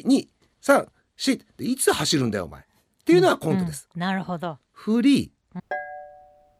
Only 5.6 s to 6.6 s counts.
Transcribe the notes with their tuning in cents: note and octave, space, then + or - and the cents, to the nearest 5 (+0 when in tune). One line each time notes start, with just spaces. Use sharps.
D5 +0 F#5 +0